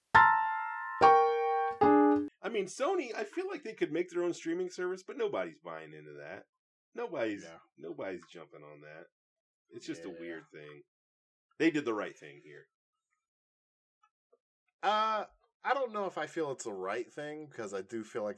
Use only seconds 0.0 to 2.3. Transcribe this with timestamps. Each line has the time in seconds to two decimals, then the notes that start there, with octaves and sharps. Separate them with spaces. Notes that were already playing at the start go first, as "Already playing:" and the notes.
0.15 A5 A#5 C6 E6 F6 A6
1.01 A#4 G5 C#6
1.81 D4 G#4